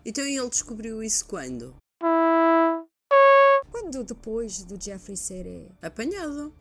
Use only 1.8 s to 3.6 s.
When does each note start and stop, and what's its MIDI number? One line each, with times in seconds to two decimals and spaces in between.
2.04 2.80 64
3.12 3.57 73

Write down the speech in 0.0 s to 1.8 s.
Então ele descobriu isso quando?